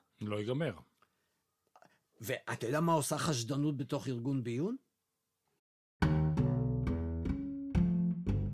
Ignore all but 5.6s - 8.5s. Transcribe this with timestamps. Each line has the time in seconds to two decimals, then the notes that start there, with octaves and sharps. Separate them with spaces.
6.02 D#2
6.37 B1 D3
6.87 E2
7.25 C4 C#4
7.75 F3 A3
8.27 G1 D2